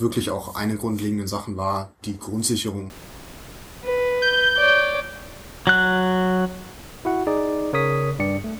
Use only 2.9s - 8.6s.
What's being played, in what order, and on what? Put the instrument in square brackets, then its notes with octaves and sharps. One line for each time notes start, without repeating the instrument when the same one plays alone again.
[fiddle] B4
[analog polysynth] G6
[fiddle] C#5 D5
[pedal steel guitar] F#3 F#6
[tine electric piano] E4 F#4 F#5
D#4 G#4 D5
C#3 A#4 C#5 C#6 D#6 B6
G2 D5 C#7
A3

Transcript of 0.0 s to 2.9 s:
wirklich auch eine grundlegende Sache war, die Grundsicherung